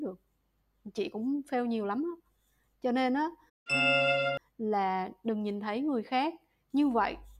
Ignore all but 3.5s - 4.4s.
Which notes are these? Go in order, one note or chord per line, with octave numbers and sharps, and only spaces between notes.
C#3 C4 F5 E7